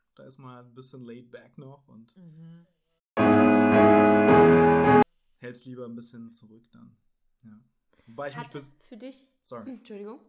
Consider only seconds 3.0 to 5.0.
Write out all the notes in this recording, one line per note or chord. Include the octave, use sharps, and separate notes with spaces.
G#2 G#3 B3 E4 C#5
G#2 G#3 B3 E4 C#5
E2 B2 G#3 C#4 G#4
B2 G#3 C#4 G#4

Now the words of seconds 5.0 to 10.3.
hält es lieber ein bisschen zurück dann. Ja. Wobei ich Hat mich für dich. Sorry. Entschuldigung.